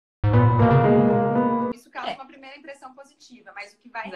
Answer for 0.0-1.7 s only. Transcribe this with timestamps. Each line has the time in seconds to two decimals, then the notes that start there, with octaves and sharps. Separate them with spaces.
0.24 G#2
0.33 A#2 B3
0.59 B2 A#3
0.71 C#3
0.84 G#3
1.09 A#3
1.35 B3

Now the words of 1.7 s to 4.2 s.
Isso causa é. uma primeira impressão positiva. Mas o que vai Exato.